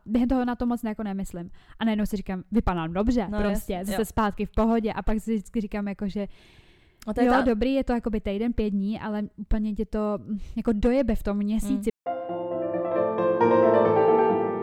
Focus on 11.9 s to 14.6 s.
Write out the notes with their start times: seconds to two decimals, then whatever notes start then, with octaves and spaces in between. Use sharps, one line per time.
12.06 C4 F5
12.29 F3 F5
12.51 C4 E5
12.62 D5
12.73 F3 D5
12.85 E5
12.91 C5
12.96 A3 D5
13.18 F3 C5
13.40 A#2 A#4
13.51 C5
13.63 A3 E5
13.74 D5
13.85 E3 A4
13.96 G4
14.07 A#3 A4
14.18 G4
14.30 G3 F4